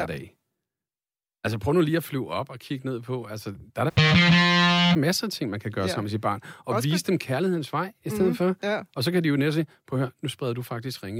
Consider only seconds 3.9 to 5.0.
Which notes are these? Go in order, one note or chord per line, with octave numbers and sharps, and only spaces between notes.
D#3
F3
F3